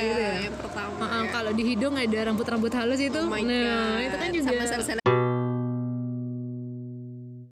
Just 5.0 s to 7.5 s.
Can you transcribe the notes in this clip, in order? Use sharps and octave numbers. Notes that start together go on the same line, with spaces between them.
B2 G4